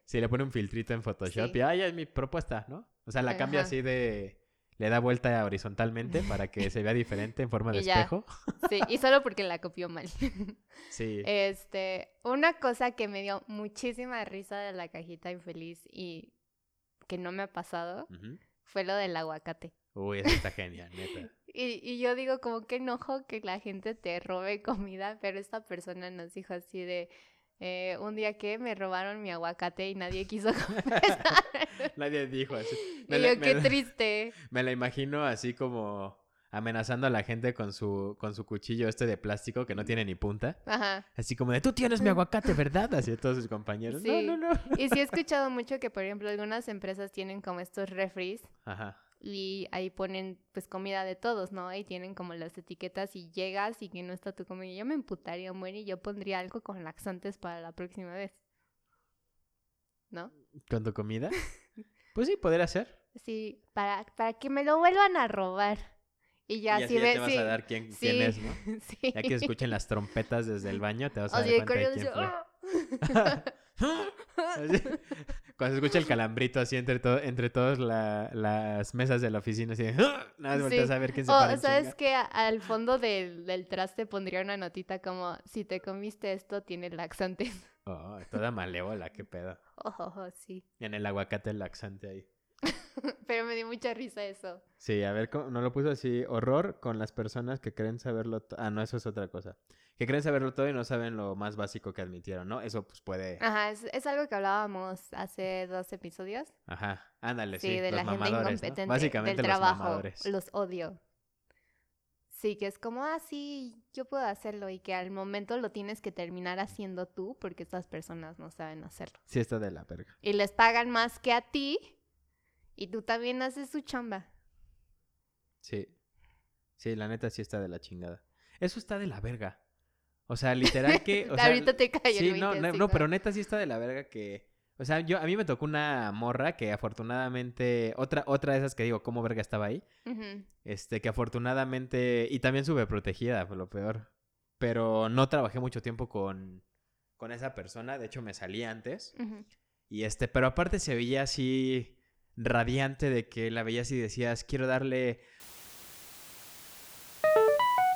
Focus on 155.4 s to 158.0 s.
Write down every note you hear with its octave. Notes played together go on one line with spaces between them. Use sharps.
D#5
A4
D5
B5
F#5